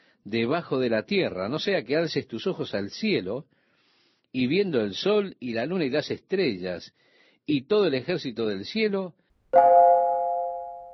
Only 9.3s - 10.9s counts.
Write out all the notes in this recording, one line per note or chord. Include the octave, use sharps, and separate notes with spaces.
C5 F5 G#5